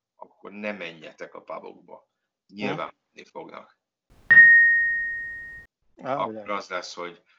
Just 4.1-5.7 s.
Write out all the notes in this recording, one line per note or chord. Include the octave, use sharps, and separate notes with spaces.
A#6